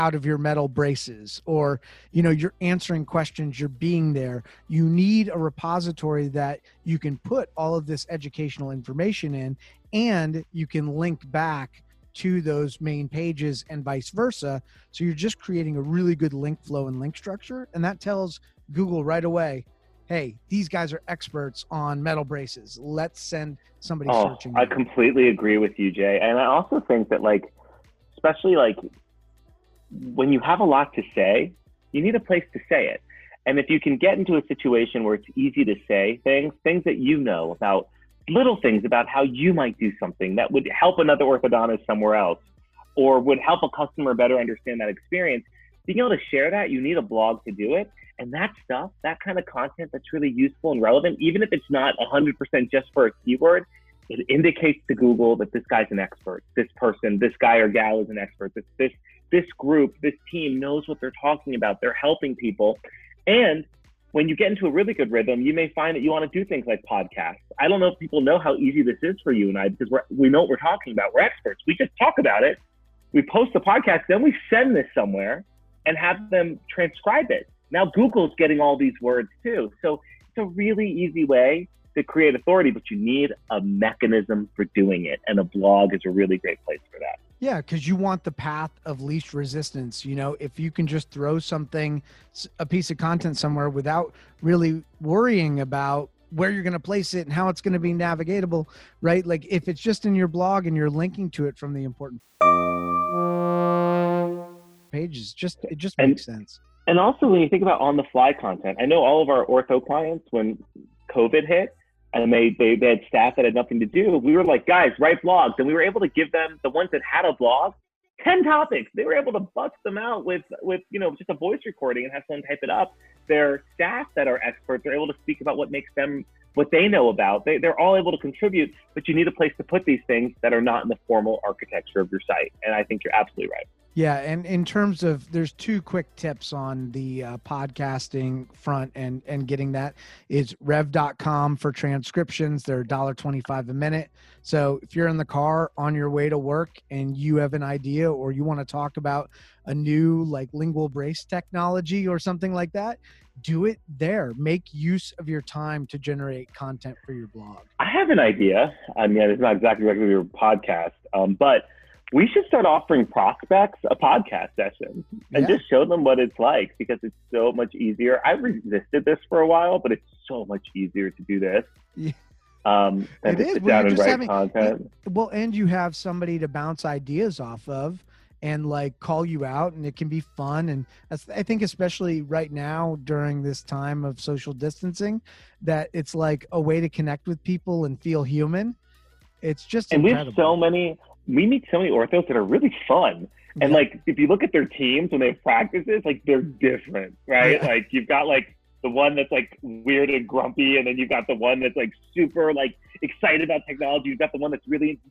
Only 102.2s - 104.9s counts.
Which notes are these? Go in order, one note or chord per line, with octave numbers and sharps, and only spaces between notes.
F2 D#5 D6
F3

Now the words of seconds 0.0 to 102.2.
out of your metal braces or you know you're answering questions you're being there. You need a repository that you can put all of this educational information in and you can link back to those main pages and vice versa. So you're just creating a really good link flow and link structure. And that tells google right away hey these guys are experts on metal braces. Let's send somebody oh, searching i completely agree with you jay. And i also think that like especially like when you have a lot to say, you need a place to say it. And if you can get into a situation where it's easy to say things, things that you know about little things about how you might do something that would help another orthodontist somewhere else or would help a customer better understand that experience, being able to share that, you need a blog to do it. And that stuff, that kind of content that's really useful and relevant, even if it's not 100% just for a keyword, it indicates to Google that this guy's an expert. This person, this guy or gal is an expert. This this this group, this team knows what they're talking about. They're helping people. And when you get into a really good rhythm, you may find that you want to do things like podcasts. I don't know if people know how easy this is for you and I because we know what we're talking about. We're experts. We just talk about it. We post the podcast, then we send this somewhere and have them transcribe it. Now Google's getting all these words too. So it's a really easy way to create authority, but you need a mechanism for doing it. And a blog is a really great place for that. Yeah, because you want the path of least resistance. You know, if you can just throw something, a piece of content somewhere without really worrying about where you're going to place it and how it's going to be navigatable, right? Like if it's just in your blog and you're linking to it from the important